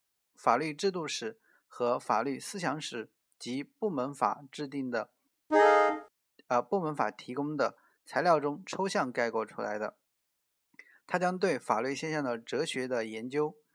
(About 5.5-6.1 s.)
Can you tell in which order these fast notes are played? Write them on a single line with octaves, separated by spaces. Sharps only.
D#4 G#4 D#5 A4 F5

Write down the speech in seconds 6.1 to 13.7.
呃，部门法提供的。材料中抽象概括出来的，它将对法律现象的哲学的研究、